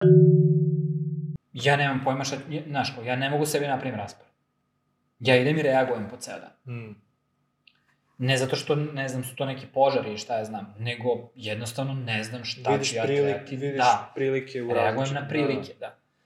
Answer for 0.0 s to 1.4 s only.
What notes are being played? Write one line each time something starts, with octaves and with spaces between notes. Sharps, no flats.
D3 E3 F#4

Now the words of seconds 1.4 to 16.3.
ja nemam pojma šta, znaš, kao, ja ne mogu sebi napravim raspored. Ja idem i reagujem po ceo dan. Mm. Ne zato što, ne znam, su to neki požari i šta ja znam, nego jednostavno ne znam šta Vidiš, ću ja prilik, trebati. vidiš Da, prilike u reagujem na prilike, da.